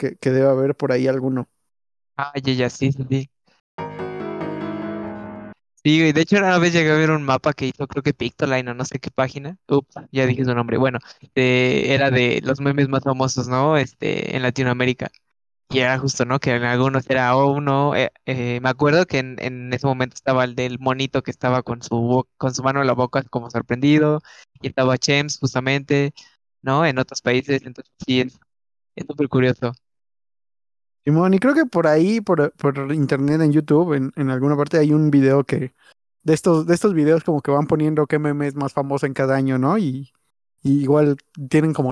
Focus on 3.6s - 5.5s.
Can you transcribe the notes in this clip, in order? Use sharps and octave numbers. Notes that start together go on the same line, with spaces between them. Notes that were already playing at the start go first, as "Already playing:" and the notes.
G#1 A#4
G#1 F#4
G#3 E4
G#1 D#4
G#2 E4
G#2 E4
B1
B1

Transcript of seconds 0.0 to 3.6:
que, que debe haber por ahí alguno. Ah, ya, ya, sí, sí, sí.